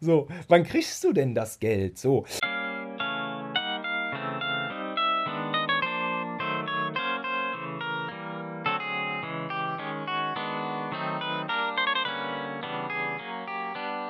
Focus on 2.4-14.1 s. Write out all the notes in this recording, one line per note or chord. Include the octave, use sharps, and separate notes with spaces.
G3 A#3 C#4 F5
C#3 E3 A3 C#4 F5
G3 A#3 D#4 F#5
F5
C#3 E3 A3 C4
F5
G3 C4 D#4
E5
D#3 G#3 B3 D4
D#5
C#5
F3 A#3 D4 C5
D#3 F#3 A3 C5
C#5
F#3 A#3 C#4 C5
C5
C#3 E3 A3
A#4
E3 G3 A#3
D3 F#3 A3 C4 A4
G#4
C#3 E3 G#3
G4
D#3 G#3 C#4
F#4
D#3 G#3 B3 D4
D#3 F#3 A3 C4 D#4
B4
G3 A#3 D4 A#4
C5
C#5
C5
D3 G3 A#3 C#4 B4
C#3 E3 G3 B3 D4
G#4
F#3 A#3 C#4
G4
G3 B3 D4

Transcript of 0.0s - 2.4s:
So, wann kriegst du denn das Geld? So.